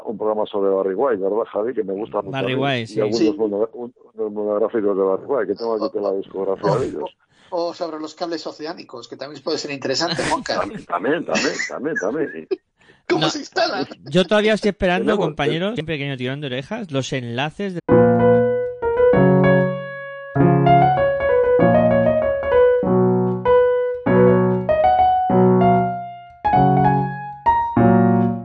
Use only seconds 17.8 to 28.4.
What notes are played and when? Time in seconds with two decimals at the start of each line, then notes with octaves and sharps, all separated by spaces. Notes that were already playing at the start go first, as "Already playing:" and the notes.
17.89 A#2 F3 B4
18.19 B4
18.82 A#4
18.97 B4
19.13 C#3 F#3 C#5
19.44 C#5
20.35 C#3 F3
20.66 F5
20.82 F#5
20.97 C#5
21.20 C#5
21.29 B4
21.44 B4
21.59 A#2 F3 C#5
21.74 D#5
21.91 C#5
22.06 D#5
22.22 C#5
22.43 C#5
22.52 B4
22.83 B2 F#3
23.45 B4
24.06 B2 F#3 C#5
24.16 B4
24.27 C#5
24.69 D#5
24.84 F#5
24.99 F#5
25.30 B2 F#3
25.61 F5
26.45 G#5
26.53 C#3 F#3 F#5
26.77 F#5
26.84 G#5
27.46 A#5
27.77 A#2 F#3